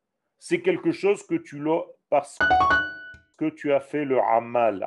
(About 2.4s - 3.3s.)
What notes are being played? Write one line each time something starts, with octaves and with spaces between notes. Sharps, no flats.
F#6
F#5
C#6
F#6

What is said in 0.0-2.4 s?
c'est quelque chose que tu l'as parce